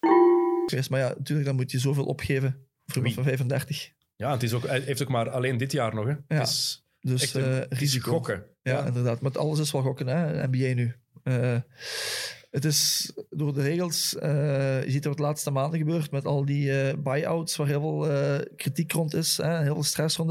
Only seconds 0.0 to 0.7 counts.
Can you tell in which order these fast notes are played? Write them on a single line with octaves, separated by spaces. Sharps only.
E4 G5 G4 F4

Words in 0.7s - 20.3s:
geweest. Maar ja, natuurlijk, dan moet je zoveel opgeven voor van 35. Ja, het is ook, hij heeft ook maar alleen dit jaar nog. Hè. Ja. Het is Dus echt een, eh, risico. gokken. Ja, inderdaad. Maar alles is wel gokken, hè? NBA nu. Eh, het is door de regels, eh, je ziet wat de laatste maanden gebeurt met al die eh buy-outs waar heel veel eh, kritiek rond is, hè, heel veel stress rond